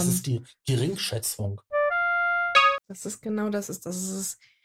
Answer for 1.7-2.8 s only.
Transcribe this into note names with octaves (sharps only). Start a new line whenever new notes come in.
D5
F5
C#5 D#6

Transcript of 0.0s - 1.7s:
es ist die Geringschätzung.